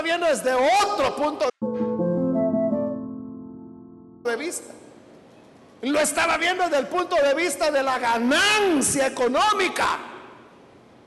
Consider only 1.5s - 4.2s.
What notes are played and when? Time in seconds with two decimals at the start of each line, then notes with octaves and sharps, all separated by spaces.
1.62 A3 C5
1.66 B4
1.80 A3
1.99 F3 C5
2.17 C4
2.34 A3 E5
2.52 A3 E5
2.71 A3 D5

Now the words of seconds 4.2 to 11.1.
de vista. Lo estaba viendo desde el punto de vista de la ganancia económica